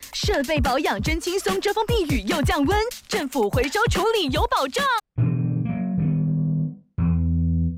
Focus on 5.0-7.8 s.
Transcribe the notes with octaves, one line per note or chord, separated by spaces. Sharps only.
G2 B2 D3 E3
F#3 A#3
D#3 G3 A3 B3
E2